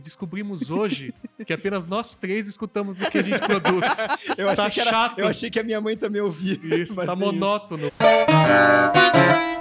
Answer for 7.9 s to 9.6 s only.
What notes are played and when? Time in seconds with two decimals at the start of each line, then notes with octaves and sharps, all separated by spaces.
8.00 A3 D5
8.28 D#3 D#4
8.44 G2 B2
8.94 B3 F4 F#4
9.13 C#3 F3 E4
9.30 E4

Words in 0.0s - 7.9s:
Descobrimos hoje que apenas nós três escutamos o que a gente produz. Eu Tá achei, que era- chato. eu achei que a minha mãe também ouvia. Isso, mas tá nem monótono.